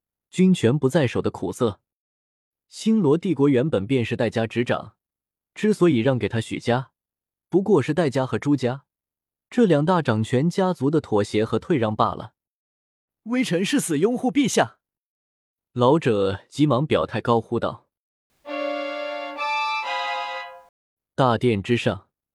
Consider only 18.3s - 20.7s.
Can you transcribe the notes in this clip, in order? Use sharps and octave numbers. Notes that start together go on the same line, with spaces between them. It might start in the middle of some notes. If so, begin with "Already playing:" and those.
D4 C#5 F5
A5 D6 E6
C5 F5 G#5 B5 D#6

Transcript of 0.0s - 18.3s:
军权不在手的苦涩？星罗帝国原本便是戴家执掌，之所以让给他许家，不过是戴家和朱家这两大掌权家族的妥协和退让罢了。微臣誓死拥护陛下。老者急忙表态，高呼道